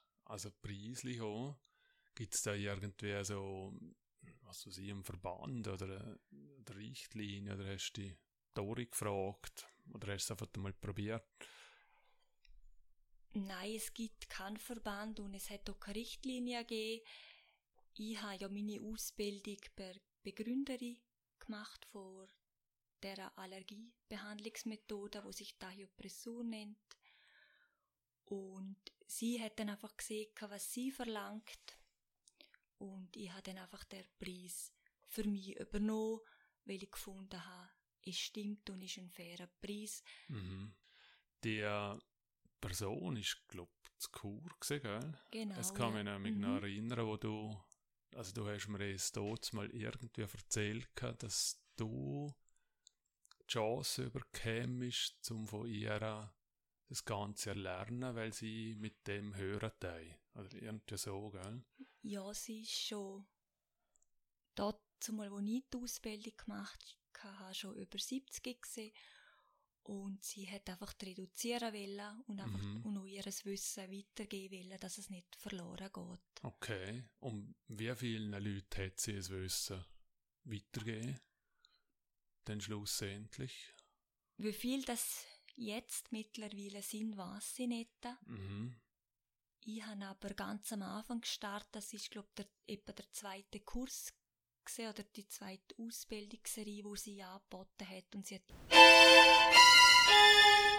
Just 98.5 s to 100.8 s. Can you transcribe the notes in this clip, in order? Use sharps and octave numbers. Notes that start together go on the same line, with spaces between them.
E4 C5 A5 F#6 G6
B5 F6 C7
G#4 A6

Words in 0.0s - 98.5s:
Also preislich auch? Gibt es da irgendwie so was weiß ich, im Verband oder eine Richtlinie oder hast du die Dori gefragt oder hast du es einfach mal probiert? Nein, es gibt keinen Verband und es hat auch keine Richtlinie gegeben. Ich habe ja meine Ausbildung per Begründerin gemacht vor der Allergiebehandlungsmethode, wo sich Dahyopressur nennt. Und sie hat dann einfach gesehen, was sie verlangt und ich habe dann einfach den Preis für mich übernommen, weil ich gefunden habe, es stimmt und ist ein fairer Preis. Mhm. Die Person ist, glaube ich, zu Kur gewesen, gell? Genau. Das kann mich nämlich mhm. noch erinnern, wo du, also du hast mir es dort mal irgendwie erzählt, dass du die Chance überkämst, um von ihr das Ganze erlernen, weil sie mit dem hören teil. Oder irgendwie so, gell? Ja, sie ist schon dort, zumal, wo ich die Ausbildung gemacht habe, schon über 70 gesehen. Und sie hat einfach reduzieren wollen und einfach mhm. und auch ihr Wissen weitergeben wollen, dass es nicht verloren geht. Okay. Und wie vielen Leuten hat sie das Wissen weitergegeben? Dann schlussendlich? Wie viel das jetzt mittlerweile sind, weiß ich nicht. Mhm. Ich habe aber ganz am Anfang gestartet, das ist, glaube ich, etwa der zweite Kurs gewesen, oder die zweite Ausbildungsserie, die sie angeboten hat und sie hat